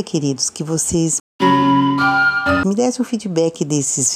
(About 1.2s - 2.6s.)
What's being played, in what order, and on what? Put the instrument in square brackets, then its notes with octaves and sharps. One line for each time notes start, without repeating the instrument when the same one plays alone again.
[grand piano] C#3 F#3 [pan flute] B5
[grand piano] C#3
[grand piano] G5 D6 [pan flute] F6
[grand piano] F#2 D#6 [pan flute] D5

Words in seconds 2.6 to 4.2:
me dessem um feedback desses